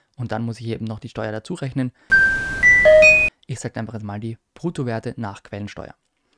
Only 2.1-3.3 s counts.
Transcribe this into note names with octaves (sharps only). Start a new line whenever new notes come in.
G6
B6
D#5
D#7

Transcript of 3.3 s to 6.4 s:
Ich sage einfach mal die Bruttowerte nach Quellensteuer.